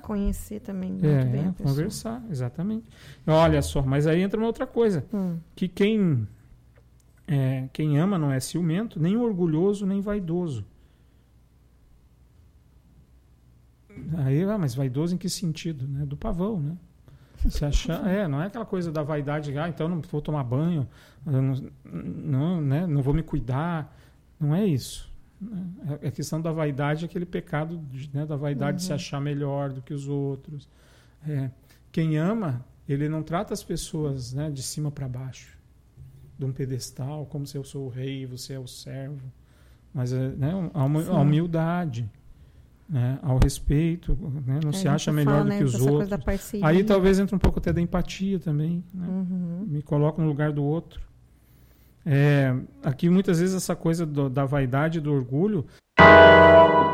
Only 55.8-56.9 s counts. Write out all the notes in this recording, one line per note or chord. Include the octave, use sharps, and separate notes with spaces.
F2 D#3 G3 G#3 B4 E5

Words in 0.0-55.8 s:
Conhecer também muito é, bem a pessoa. Conversar, exatamente. Olha só, mas aí entra uma outra coisa. Hum. Que quem, é, quem ama não é ciumento, nem orgulhoso, nem vaidoso. Aí, ah, mas vaidoso em que sentido? Né? Do pavão, né? Se achar, é, não é aquela coisa da vaidade, ah, então não vou tomar banho, não, não, né, não vou me cuidar. Não é isso. É, a questão da vaidade é aquele pecado de, né, da vaidade uhum. de se uhum. achar melhor do que os outros. É, quem ama, ele não trata as pessoas né, de cima para baixo, de um pedestal, como se eu sou o rei, você é o servo. Mas é, né, a, a humildade né, ao respeito, né, não é, se acha melhor fala, do que né, os outros. Aí talvez entre um pouco até da empatia também, né, uhum. me coloco no lugar do outro. É, aqui muitas vezes essa coisa do, da vaidade do orgulho,